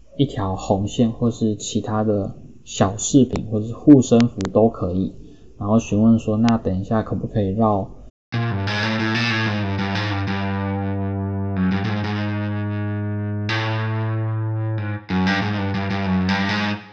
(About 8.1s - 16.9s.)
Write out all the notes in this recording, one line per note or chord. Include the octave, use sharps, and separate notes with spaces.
A#2
G2
G#2
A2
A2
A#2
A2
G#2
G2
G2
G#2
G2
G2
F#2
G2
A2
G#2
G#2
A2
G#2
F#2
G2
G#2
G2
G2
G2
F#2
G2
G#2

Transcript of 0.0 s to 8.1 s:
一条红线，或是其他的小饰品，或者是护身符都可以。然后询问说：“那等一下可不可以绕